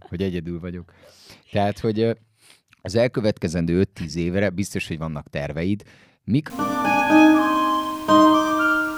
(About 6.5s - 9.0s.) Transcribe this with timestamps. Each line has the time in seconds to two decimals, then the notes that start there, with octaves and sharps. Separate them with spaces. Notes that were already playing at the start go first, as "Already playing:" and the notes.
Already playing: A#3 C4
6.59 D4 D6
6.84 D4 G#5
7.10 D#4 G#5
7.34 D6
7.39 C6
8.08 D#4 C6
8.33 D6
8.59 F6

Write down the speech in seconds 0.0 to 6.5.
hogy egyedül vagyok. Tehát, hogy az elkövetkezendő 5-10 évre biztos, hogy vannak terveid. Mik